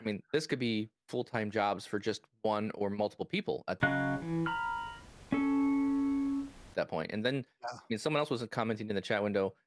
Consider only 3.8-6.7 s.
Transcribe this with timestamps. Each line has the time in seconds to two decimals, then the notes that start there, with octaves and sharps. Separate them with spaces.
3.83 C#3 F#3 D#5 F5 F#6
4.22 E3
4.46 A#5 B5 F6
5.32 C#4 A4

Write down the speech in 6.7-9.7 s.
that point. And then, Yeah. I mean, someone else was commenting in the chat window.